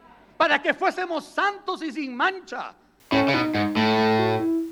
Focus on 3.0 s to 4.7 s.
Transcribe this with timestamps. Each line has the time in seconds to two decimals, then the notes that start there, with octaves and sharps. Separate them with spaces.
3.12 A2 C#4
3.28 C#3
3.34 B2 D#4
3.54 G#2 D#4
3.75 A2 A3
3.97 A3
4.19 F#4
4.39 E4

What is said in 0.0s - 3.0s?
para que fuésemos santos y sin mancha.